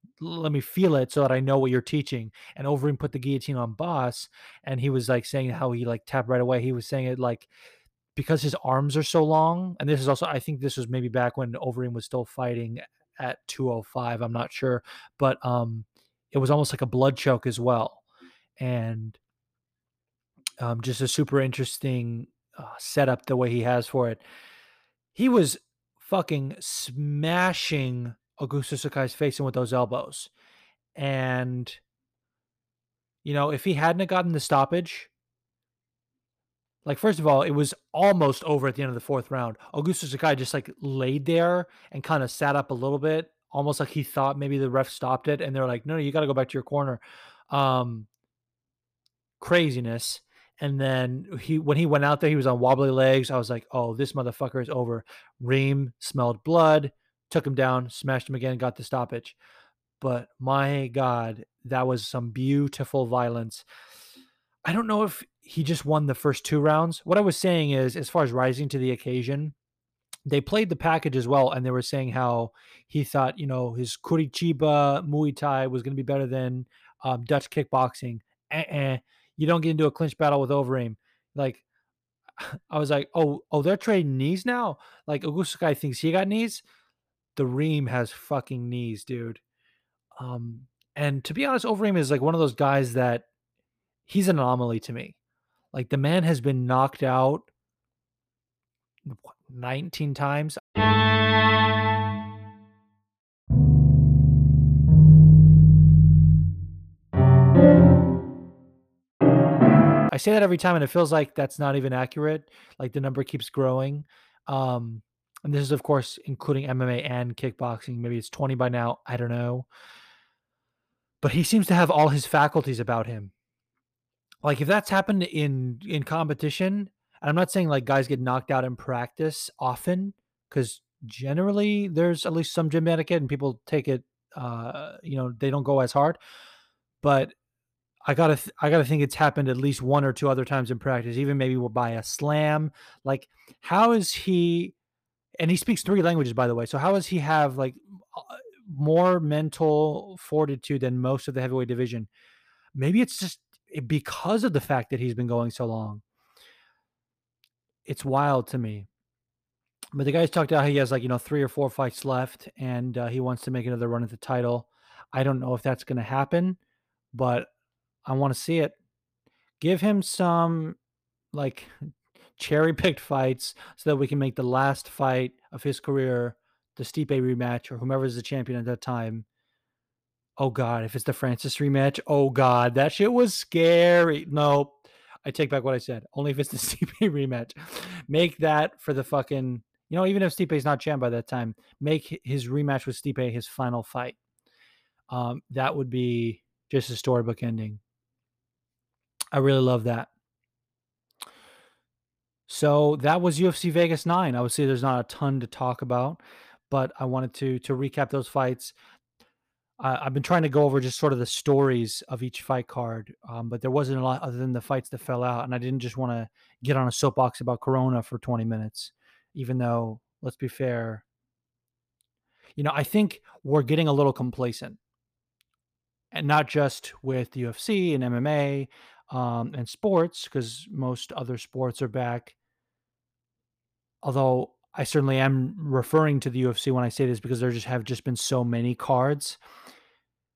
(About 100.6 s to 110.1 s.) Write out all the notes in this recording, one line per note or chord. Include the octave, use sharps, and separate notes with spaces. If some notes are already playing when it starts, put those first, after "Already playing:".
G#2 A3
D2 B2
F#1 D#3
F#2 C3
F3 C#4 D4
F2 C3
C3 D#3 F3 C#4 D#4
G#1 D2 A2 E5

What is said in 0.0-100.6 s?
let me feel it so that I know what you're teaching." And Overeem put the guillotine on Bas, and he was like saying how he like tapped right away. He was saying it like because his arms are so long, and this is also I think this was maybe back when Overeem was still fighting at 205. I'm not sure, but um, it was almost like a blood choke as well, and um, just a super interesting uh, setup the way he has for it. He was fucking smashing Augusto Sakai's face in with those elbows. And, you know, if he hadn't gotten the stoppage, like first of all, it was almost over at the end of the fourth round. Augusto Sakai just like laid there and kind of sat up a little bit, almost like he thought maybe the ref stopped it, and they're like, "No, no, you got to go back to your corner." Um, craziness. And then he, when he went out there, he was on wobbly legs. I was like, "Oh, this motherfucker is over." Reem smelled blood, took him down, smashed him again, got the stoppage. But my God, that was some beautiful violence. I don't know if he just won the first two rounds. What I was saying is, as far as rising to the occasion, they played the package as well, and they were saying how he thought, you know, his Curitiba Muay Thai was going to be better than um, Dutch kickboxing. Uh-uh you don't get into a clinch battle with Overeem. Like, I was like, oh, oh, they're trading knees now. Like guy thinks he got knees. The Reem has fucking knees, dude. Um, and to be honest, Overeem is like one of those guys that he's an anomaly to me. Like the man has been knocked out 19 times.